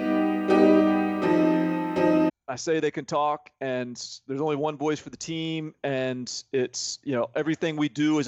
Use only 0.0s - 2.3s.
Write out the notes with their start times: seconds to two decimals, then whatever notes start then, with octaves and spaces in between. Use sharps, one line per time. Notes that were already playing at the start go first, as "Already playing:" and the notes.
Already playing: G3 B3 D#4 G4
0.48 G3 B3 D#4 G4
1.22 F3 C4 D#4
1.96 F3 C4 D#4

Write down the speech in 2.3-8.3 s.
I say they can talk and there's only one voice for the team and it's you know everything we do is